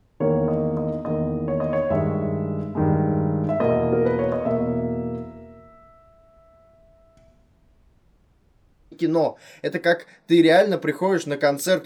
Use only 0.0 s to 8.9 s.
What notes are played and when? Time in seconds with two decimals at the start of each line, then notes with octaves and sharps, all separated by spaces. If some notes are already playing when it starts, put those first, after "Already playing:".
0.20 E2 D#3 A#3 C#5
0.48 D#5
0.77 D#5
1.05 E2 D#3 A#3 D#5
1.48 C#5
1.60 D#5
1.73 C#5
1.90 G2 D#3 G#3 E5
2.75 G2 D#3 G#3
3.49 E5
3.60 E2 B2 A#3 D#5
3.93 A#4
4.05 B4
4.19 C#5
4.32 D#5
4.45 E2 B2 A#3 E5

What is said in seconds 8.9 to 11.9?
кино. Это как ты реально приходишь на концерт